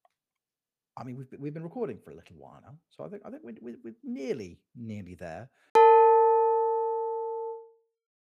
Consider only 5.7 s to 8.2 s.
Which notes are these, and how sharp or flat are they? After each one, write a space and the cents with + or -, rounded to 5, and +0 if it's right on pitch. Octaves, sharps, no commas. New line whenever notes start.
A#4 -35 A5 +0